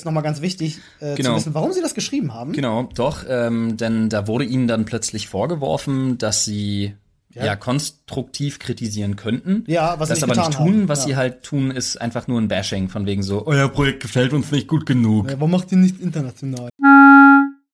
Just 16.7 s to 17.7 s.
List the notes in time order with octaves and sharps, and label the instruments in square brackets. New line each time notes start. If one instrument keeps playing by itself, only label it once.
[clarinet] C#4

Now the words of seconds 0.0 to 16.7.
nochmal ganz wichtig äh, Genau. zu wissen, warum sie das geschrieben haben. Genau, doch, ähm, denn da wurde ihnen dann plötzlich vorgeworfen, dass sie ja, Ja. konstruktiv kritisieren könnten. Ja, was sie das nicht aber nicht tun. haben. Was Ja. sie halt tun, ist einfach nur ein Bashing von wegen so, euer Projekt gefällt uns nicht gut genug. Ja, warum macht ihr nicht international?